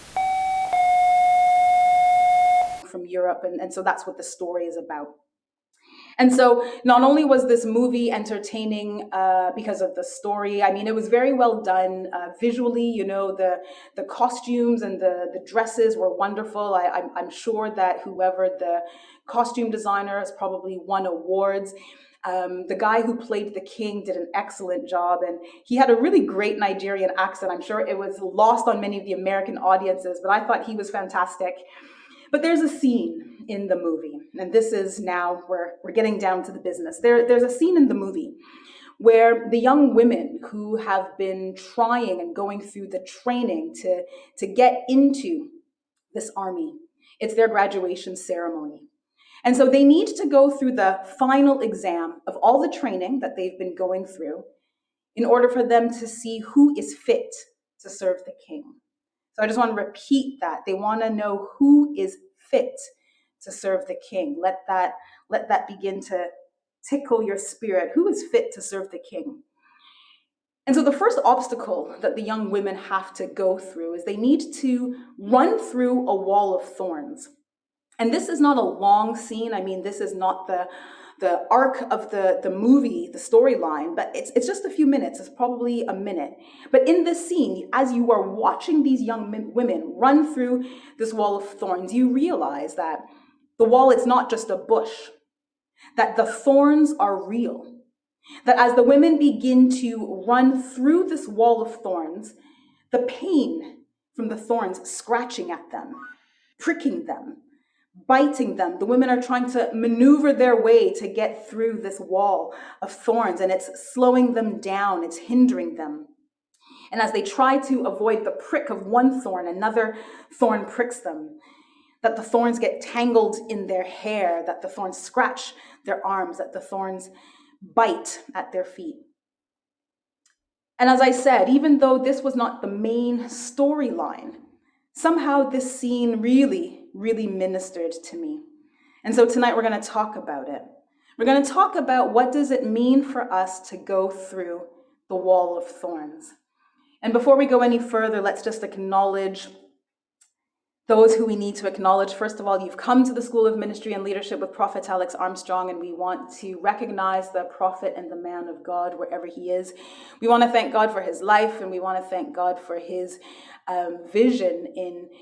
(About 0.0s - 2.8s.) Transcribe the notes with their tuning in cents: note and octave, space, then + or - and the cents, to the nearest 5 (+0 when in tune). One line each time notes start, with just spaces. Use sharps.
F#5 +40
F#5 -45